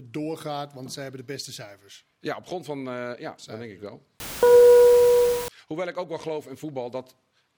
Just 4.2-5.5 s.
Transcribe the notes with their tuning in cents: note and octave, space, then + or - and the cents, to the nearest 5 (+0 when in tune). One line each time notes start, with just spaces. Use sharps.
B4 -30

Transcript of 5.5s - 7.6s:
Hoewel ik ook wel geloof in voetbal dat